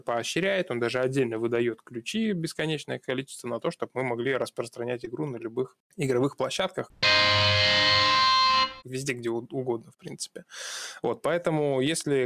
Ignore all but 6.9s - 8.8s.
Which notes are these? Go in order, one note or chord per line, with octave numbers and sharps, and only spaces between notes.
C5 D#5